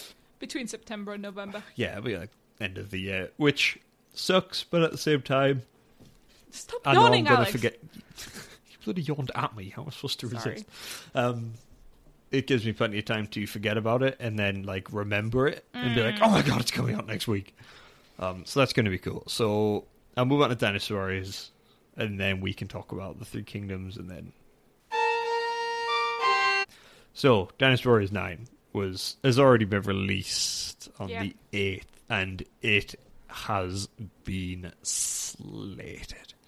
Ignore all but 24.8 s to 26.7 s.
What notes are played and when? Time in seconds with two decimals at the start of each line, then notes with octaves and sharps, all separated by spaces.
24.92 A#4 A5
25.24 A#4 A#5
25.88 D6
26.20 G4 C6